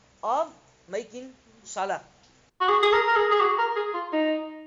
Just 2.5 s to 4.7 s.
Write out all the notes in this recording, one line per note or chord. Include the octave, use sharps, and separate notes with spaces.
F#4
G#4
G#4
A#4
A#4
G#4
G#4
F#4
A#4
G#4
F4
D#4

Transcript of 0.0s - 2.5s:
of making salah.